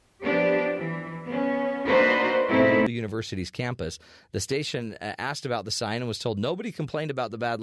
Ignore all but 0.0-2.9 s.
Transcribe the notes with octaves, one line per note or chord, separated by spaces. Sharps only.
F3 B3 D4 G4
E3
B3 C#4
A#3 D4 D#4 F#4 B4 C5
G#2 B2 A3 C4 D#4 E4